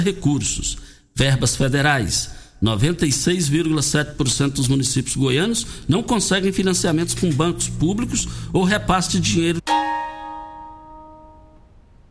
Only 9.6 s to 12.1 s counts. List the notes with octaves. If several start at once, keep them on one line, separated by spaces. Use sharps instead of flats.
D#4 C#5 G#5 A#5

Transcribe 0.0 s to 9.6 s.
a recursos. Verbas federais. 96,7% dos municípios goianos não conseguem financiamentos com bancos públicos ou repasse de dinheiro